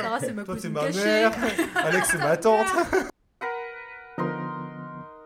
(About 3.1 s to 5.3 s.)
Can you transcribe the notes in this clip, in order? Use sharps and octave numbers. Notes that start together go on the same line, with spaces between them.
A#4 B4 F#5
D3 F3 B3 D#4 A#4 C6